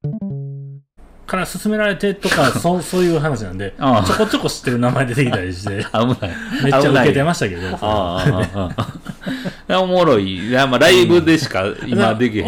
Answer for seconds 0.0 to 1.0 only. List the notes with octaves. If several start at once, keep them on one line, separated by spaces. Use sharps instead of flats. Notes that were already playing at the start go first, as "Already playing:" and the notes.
D3
A3
G3
C#3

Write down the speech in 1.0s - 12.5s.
から勧められてとか、 そうそういう話なんで、ちょこちょこ知ってる名前出てきたりして、い。危ない。めっちゃ受けてまましたけど。ああああ。おもろい。いや、まあ、ライブでしか今できへん。